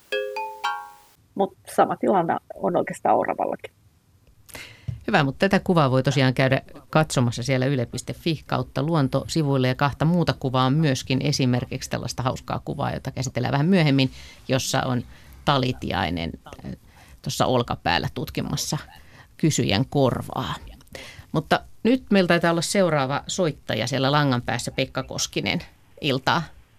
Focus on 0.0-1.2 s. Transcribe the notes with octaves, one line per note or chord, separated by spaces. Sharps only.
G#4 C5 G#6 D#7
A5
G#5 A#5 B5 C#6 F6 G6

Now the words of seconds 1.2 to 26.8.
Mutta sama tilanne on oikeastaan oravallakin. Hyvä, mutta tätä kuvaa voi tosiaan käydä katsomassa siellä yle.fi kautta luontosivuille ja kahta muuta kuvaa on myöskin esimerkiksi tällaista hauskaa kuvaa, jota käsitellään vähän myöhemmin, jossa on talitiainen äh, tuossa olkapäällä tutkimassa kysyjän korvaa. Mutta nyt meillä taitaa olla seuraava soittaja siellä langan päässä, Pekka Koskinen. Iltaa.